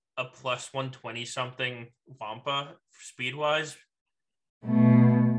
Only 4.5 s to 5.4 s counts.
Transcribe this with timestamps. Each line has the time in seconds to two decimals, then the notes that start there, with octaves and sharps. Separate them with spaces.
4.64 B2 A3